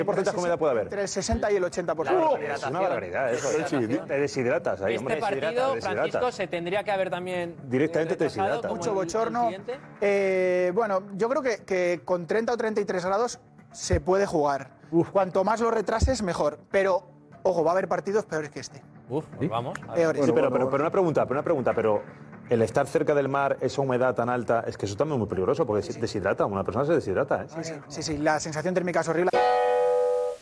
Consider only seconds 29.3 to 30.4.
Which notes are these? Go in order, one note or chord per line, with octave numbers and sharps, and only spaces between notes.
B4 D5 D#5 F#5 G#5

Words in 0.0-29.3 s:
¿Qué porcentaje de humedad puede haber? Entre el 60 y el 80%. La Es una barbaridad eso. Te deshidratas ahí, hombre. Este partido, Deshidratas, Francisco, deshidratas. se tendría que haber también. Directamente te retrasado, deshidrata. como mucho bochorno. Eh, bueno, yo creo que, que con 30 o 33 grados se puede jugar. Cuanto más lo retrases, mejor. Pero, ojo, va a haber partidos peores que este. Uf, pues vamos. a ver. Peores. Sí, pero, pero, pero una pregunta, pero una pregunta, pero el estar cerca del mar, esa humedad tan alta, es que eso también es muy peligroso porque se deshidrata, una persona se deshidrata, ¿eh? Sí, sí, sí, sí, la sensación térmica es horrible.